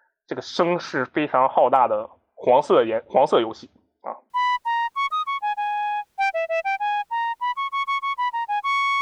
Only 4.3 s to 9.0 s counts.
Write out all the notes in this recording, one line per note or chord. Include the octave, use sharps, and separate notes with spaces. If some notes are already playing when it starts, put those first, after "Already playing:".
B5
A#5
C#6
D#6
C#6
G#5
G#5
G5
E5
E5
G5
G#5
A#5
B5
C#6
C#6
C#6
C#6
B5
A#5
G#5
C#6